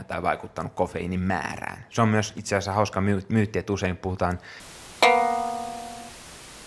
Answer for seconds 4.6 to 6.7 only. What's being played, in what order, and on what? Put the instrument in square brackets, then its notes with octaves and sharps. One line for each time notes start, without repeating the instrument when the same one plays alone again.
[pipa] A#3 B3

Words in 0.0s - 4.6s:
tai vaikuttanut kofeiinin määrään. Se on myös itse asiassa hauska myytti, että usein puhutaan